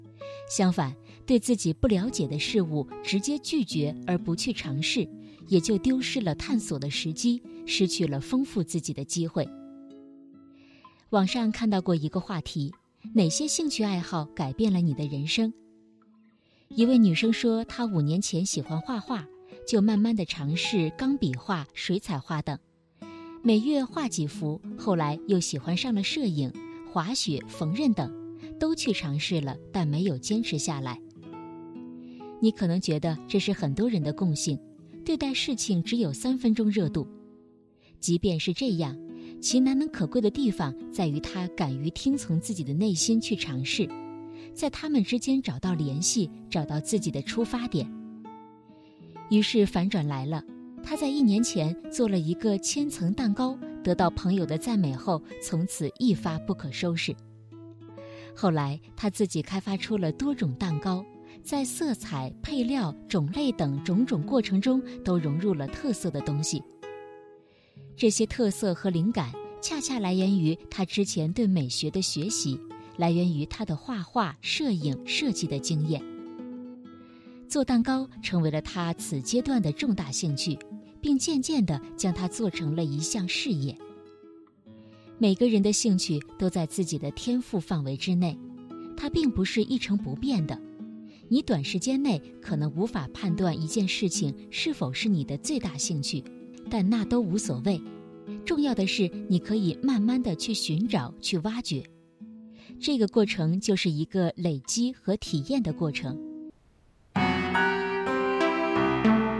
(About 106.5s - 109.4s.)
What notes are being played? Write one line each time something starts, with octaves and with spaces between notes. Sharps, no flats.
F2 F#3 B3 F#4
G4 A#5 F#6 G#6
G3 C4 G4
E4
C2
A3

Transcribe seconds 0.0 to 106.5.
相反，对自己不了解的事物直接拒绝而不去尝试，也就丢失了探索的时机，失去了丰富自己的机会。网上看到过一个话题：哪些兴趣爱好改变了你的人生？一位女生说，她五年前喜欢画画，就慢慢的尝试钢笔画、水彩画等。每月画几幅，后来又喜欢上了摄影、滑雪、缝纫等，都去尝试了，但没有坚持下来。你可能觉得这是很多人的共性，对待事情只有三分钟热度。即便是这样，其难能可贵的地方在于他敢于听从自己的内心去尝试，在他们之间找到联系，找到自己的出发点。于是反转来了。他在一年前做了一个千层蛋糕，得到朋友的赞美后，从此一发不可收拾。后来他自己开发出了多种蛋糕，在色彩、配料、种类等种种过程中，都融入了特色的东西。这些特色和灵感，恰恰来源于他之前对美学的学习，来源于他的画画、摄影、设计的经验。做蛋糕成为了他此阶段的重大兴趣。并渐渐地将它做成了一项事业。每个人的兴趣都在自己的天赋范围之内，它并不是一成不变的。你短时间内可能无法判断一件事情是否是你的最大兴趣，但那都无所谓。重要的是，你可以慢慢的去寻找、去挖掘。这个过程就是一个累积和体验的过程，